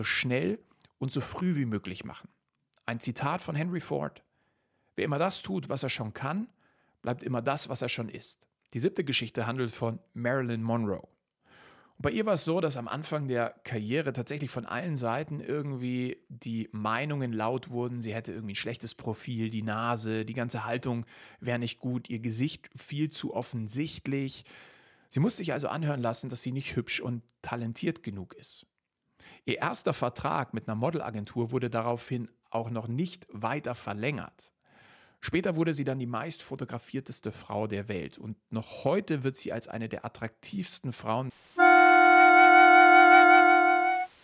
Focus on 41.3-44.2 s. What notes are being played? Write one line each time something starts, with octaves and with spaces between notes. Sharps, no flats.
D#4 F4 F5 F#5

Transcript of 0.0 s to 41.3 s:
schnell und so früh wie möglich machen. Ein Zitat von Henry Ford. Wer immer das tut, was er schon kann, bleibt immer das, was er schon ist. Die siebte Geschichte handelt von Marilyn Monroe. Und bei ihr war es so, dass am Anfang der Karriere tatsächlich von allen Seiten irgendwie die Meinungen laut wurden, sie hätte irgendwie ein schlechtes Profil, die Nase, die ganze Haltung wäre nicht gut, ihr Gesicht viel zu offensichtlich. Sie musste sich also anhören lassen, dass sie nicht hübsch und talentiert genug ist. Ihr erster Vertrag mit einer Modelagentur wurde daraufhin auch noch nicht weiter verlängert. Später wurde sie dann die meist fotografierteste Frau der Welt und noch heute wird sie als eine der attraktivsten Frauen